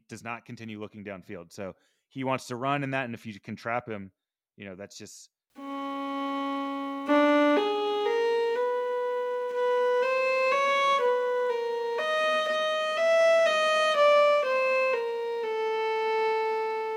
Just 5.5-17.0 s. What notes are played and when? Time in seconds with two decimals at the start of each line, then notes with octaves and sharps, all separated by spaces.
5.60 C#4
7.08 D4
7.56 G#4
8.06 A#4
8.55 B4
9.53 B4
10.02 C5
10.52 C#5
11.00 B4
11.49 A#4
11.98 D#5
12.48 D#5
12.97 E5
13.46 D#5
13.96 D5
14.44 C5
14.93 A#4
15.43 A4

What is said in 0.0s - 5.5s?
does not continue looking downfield. So he wants to run in that, and if you can trap him, you know that's just